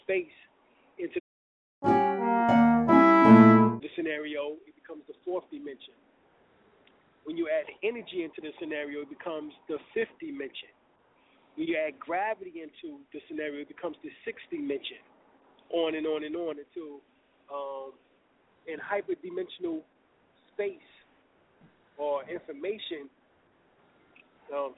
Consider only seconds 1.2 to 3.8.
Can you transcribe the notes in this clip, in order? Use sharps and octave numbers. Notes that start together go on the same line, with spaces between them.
G3 C#4 F#4 G4
A#3
D#2 D5 F#5
G3 C#4 E4
A#2 G#3 A3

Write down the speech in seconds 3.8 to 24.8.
the scenario, it becomes the fourth dimension. When you add energy into the scenario, it becomes the fifth dimension. When you add gravity into the scenario, it becomes the sixth dimension. On and on and on until um, in hyperdimensional space or information, um,